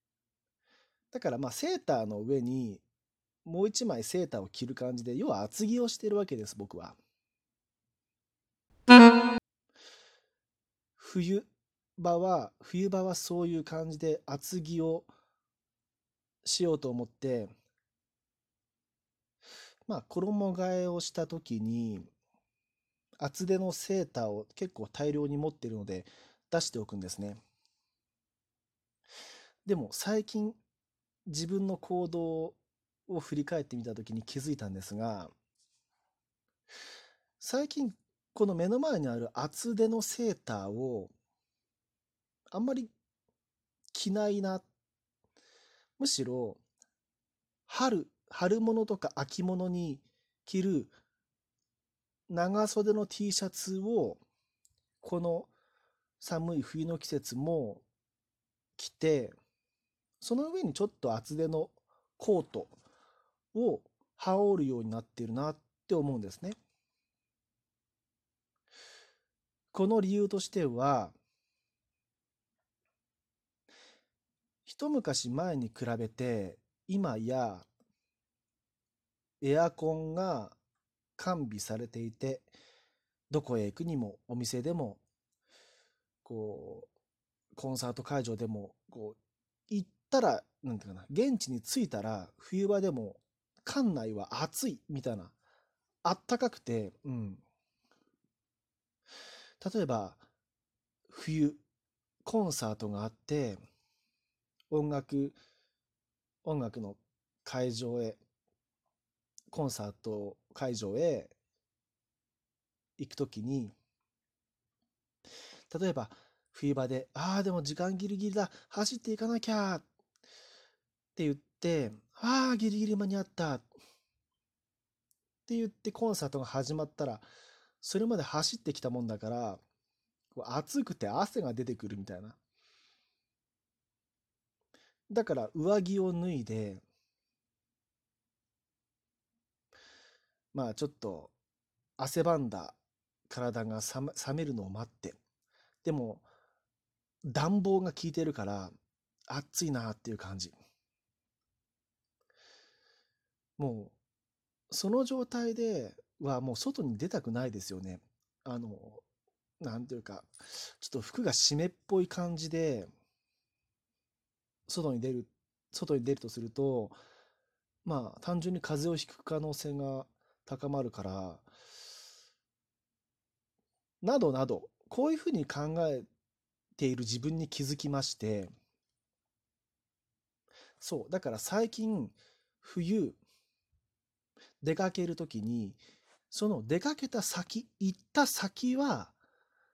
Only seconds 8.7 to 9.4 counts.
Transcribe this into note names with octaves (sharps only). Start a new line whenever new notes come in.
B3
A#3